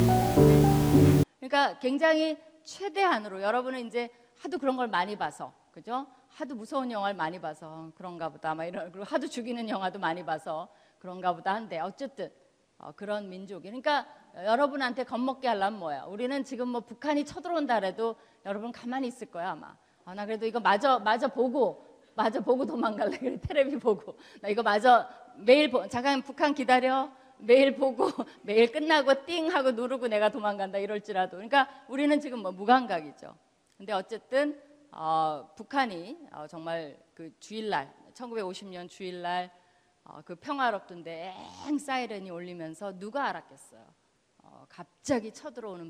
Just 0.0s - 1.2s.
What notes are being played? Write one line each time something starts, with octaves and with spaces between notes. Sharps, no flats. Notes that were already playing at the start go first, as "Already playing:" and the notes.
Already playing: A#1 A#2 F#3
F#5
G5
D2 D3 G3
G5
G1 F#2 D3 F#3